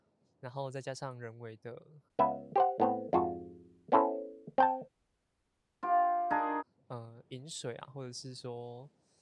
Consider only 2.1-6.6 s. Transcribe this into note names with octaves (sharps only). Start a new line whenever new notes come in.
C#2 B3 B4 E5
G4 C5 F#5
A2 B3 C4
F2 G#2 F4 F#4
B3 C#4 E4 A4 C5
C4 G5 A5
F4 G4
D4 D#4 G#4 A#4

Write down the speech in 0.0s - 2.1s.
然后再加上人为的